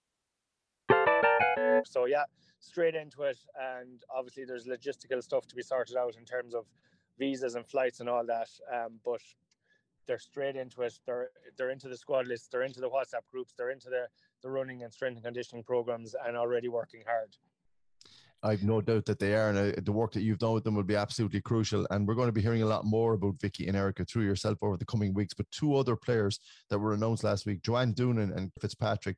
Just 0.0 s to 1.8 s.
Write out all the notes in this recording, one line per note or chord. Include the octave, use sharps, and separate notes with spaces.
G4 A4 C5 F5
E4 B4 D5 A5 D6
A#4 D5 G5 A5 A#5
B4 F5 F#5 G#5
B3 A4 C#5